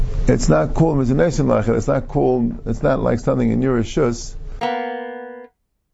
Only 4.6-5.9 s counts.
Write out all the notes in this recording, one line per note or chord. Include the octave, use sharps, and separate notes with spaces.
A#3 B3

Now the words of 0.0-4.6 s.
it's not called mizanesim lachet, it's not called, it's not like something in your rishus,